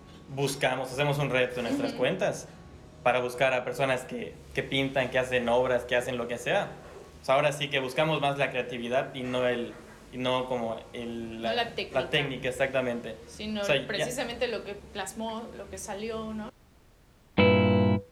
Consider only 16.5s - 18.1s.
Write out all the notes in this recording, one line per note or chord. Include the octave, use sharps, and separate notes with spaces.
G2 A#2 E4 B4